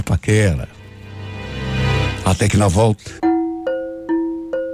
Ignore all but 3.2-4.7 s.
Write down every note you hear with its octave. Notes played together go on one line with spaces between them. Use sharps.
E4 F#5
C5
E4
C5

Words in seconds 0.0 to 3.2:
paquera. Até que na volta